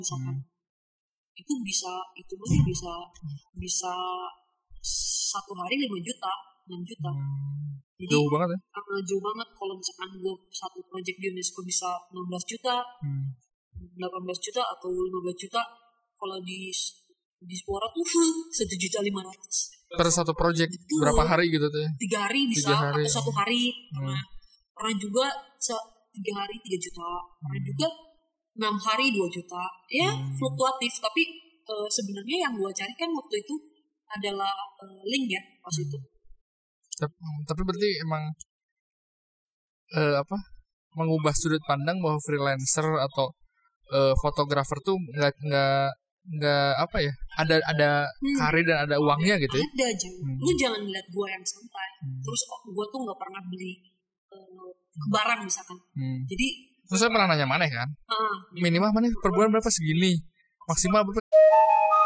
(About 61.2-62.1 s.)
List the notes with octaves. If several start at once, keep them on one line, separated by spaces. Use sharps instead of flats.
D#5
A5
G#5
D#6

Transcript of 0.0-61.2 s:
misalkan Hmm. itu bisa itu masih bisa bisa satu hari 5 juta 6 juta jadi Jauh banget ya. uh, jauh banget kalau misalkan gue satu project di UNESCO bisa 16 juta Hmm. 18 juta atau 15 juta kalau di di Spora tuh satu juta lima ratus Terus satu project berapa hari gitu tuh ya? tiga hari bisa Tiga hari. atau satu hari Hmm. pernah juga tiga hari tiga juta pernah Hmm. juga enam hari dua juta ya fluktuatif tapi eh, sebenarnya yang gue cari kan waktu itu adalah eh, link ya pas itu Tapi, tapi berarti emang eh, apa mengubah sudut pandang bahwa freelancer atau eh, fotografer tuh nggak nggak nggak apa ya ada ada Hmm. karir dan ada uangnya gitu ya? Ada aja Hmm. lu jangan lihat gue yang santai. Hmm. terus kok gue tuh nggak pernah beli eh, barang misalkan. Hmm. jadi terus saya pernah nanya mana kan? Ah, minimal mana? Per bulan berapa? Segini maksimal berapa